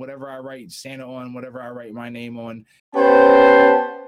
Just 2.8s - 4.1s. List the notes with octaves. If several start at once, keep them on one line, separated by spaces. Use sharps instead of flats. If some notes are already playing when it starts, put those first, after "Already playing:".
B3 C#4 G4 C5 A5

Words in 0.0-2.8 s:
whatever I write Santa on, whatever I write my name on,